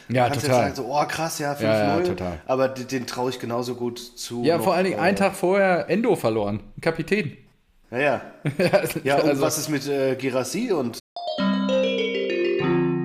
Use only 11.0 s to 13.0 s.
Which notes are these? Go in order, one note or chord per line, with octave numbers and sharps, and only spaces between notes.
F5
D#5
G3 C4 D5
D5
C5
A#4
A4
G4
F4
G4
D3 F3 C4 F4